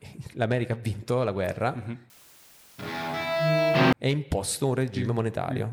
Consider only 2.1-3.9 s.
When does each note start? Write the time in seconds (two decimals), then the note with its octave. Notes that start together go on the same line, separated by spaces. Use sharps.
2.79 E2 G2
3.14 E4
3.37 D#3
3.76 F2 C3 F#4 A#4 D5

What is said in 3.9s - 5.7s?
e ha imposto un regime monetario.